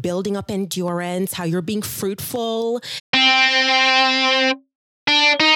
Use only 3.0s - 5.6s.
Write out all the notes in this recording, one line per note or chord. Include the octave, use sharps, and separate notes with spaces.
C4
D4
D#4